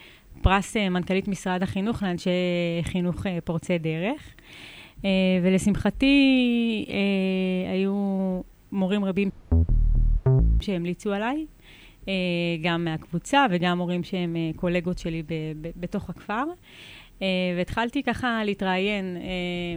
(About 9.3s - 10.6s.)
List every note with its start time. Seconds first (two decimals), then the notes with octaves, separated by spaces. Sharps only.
9.52 E2
9.69 D#1
9.95 D#1
10.26 C3
10.39 A1